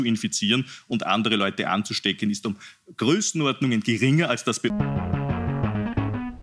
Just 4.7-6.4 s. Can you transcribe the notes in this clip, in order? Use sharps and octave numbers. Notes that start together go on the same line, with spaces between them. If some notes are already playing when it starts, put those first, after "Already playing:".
Already playing: G#3
C#3
F2
C#3
F2 A#3
C#3
G#2 G#3
G#3
A#3
G#2 C#4
B3